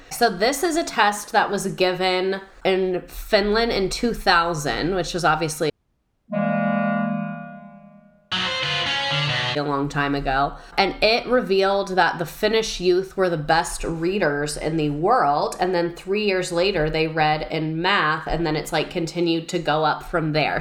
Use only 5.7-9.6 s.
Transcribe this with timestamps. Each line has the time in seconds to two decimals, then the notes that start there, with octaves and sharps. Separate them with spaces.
6.31 E3 G3 G#3 A#3
8.33 F#3 D#4
8.46 C5
8.63 F4 B4
8.87 C#4
9.11 D3
9.30 B2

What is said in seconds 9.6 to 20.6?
a long time ago. And it revealed that the Finnish youth were the best readers in the world. And then three years later, they read in math, and then it's like continued to go up from there.